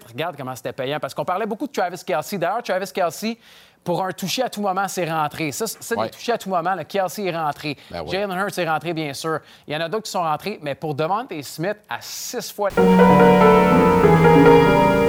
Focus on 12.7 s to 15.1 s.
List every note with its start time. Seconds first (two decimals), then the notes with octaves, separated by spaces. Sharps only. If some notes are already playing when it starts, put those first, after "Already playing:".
12.77 F#3 A#4
12.99 B4
13.09 D3
13.19 A#4
13.40 A3 A4
13.72 F2
14.03 E3 G#4
14.24 A#4
14.35 C#3
14.45 A#4
14.66 G3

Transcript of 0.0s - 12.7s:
Regarde comment c'était payant. Parce qu'on parlait beaucoup de Travis Kelsey. D'ailleurs, Travis Kelsey, pour un toucher à tout moment, c'est rentré. Ça, c'est Ouais. des touchés à tout moment. Le Kelsey est rentré. Ben. Jalen Hurts est rentré, bien sûr. Il y en a d'autres qui sont rentrés, mais pour Devante Smith, à six fois